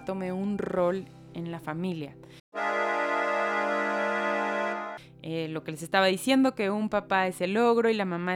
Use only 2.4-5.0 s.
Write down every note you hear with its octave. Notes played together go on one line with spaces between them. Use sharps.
G#3 D4 F4 G#4 A#4 E5